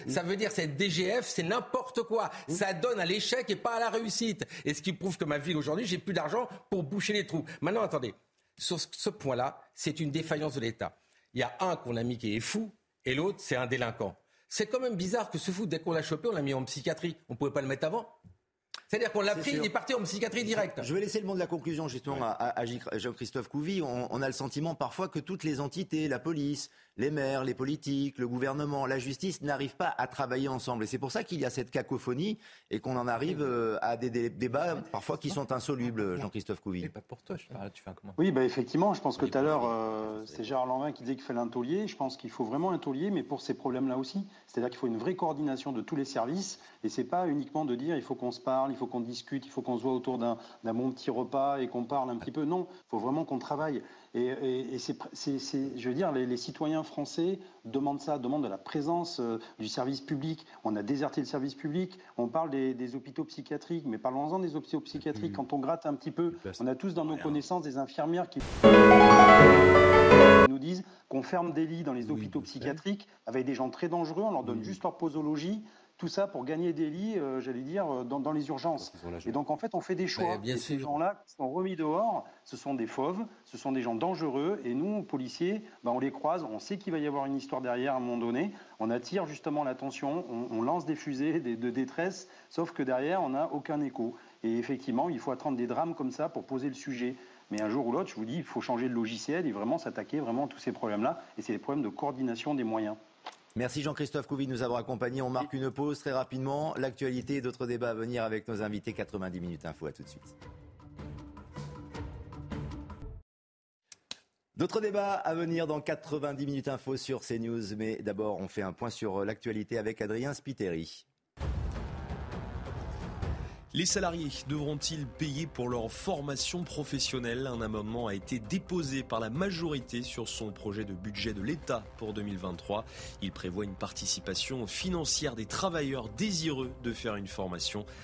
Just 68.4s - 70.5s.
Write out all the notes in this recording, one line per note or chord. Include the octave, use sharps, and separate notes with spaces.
A2 G#3 C#5
B4
F#5
G#5
C#6
F#5
E5
F#2 D3 F#3
D5
A4
F#2 D3 G#3 B4
C#5